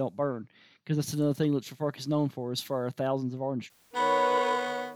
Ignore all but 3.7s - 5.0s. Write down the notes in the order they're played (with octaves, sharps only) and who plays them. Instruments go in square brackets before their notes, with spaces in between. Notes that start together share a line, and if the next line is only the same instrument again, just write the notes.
[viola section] D#3 B4 C#5 [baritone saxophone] B3 [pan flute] B5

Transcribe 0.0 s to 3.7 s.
don't burn, because that's another thing Litchfield Park is known for is for our thousands of orange